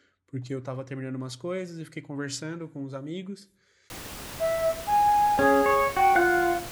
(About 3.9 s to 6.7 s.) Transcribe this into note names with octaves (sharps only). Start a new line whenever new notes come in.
E5
G#5
C#4 G#4
C#5
F#4 G5
F4 F5 F#5 F#6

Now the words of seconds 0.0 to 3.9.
porque eu tava terminando umas coisas e fiquei conversando com os amigos.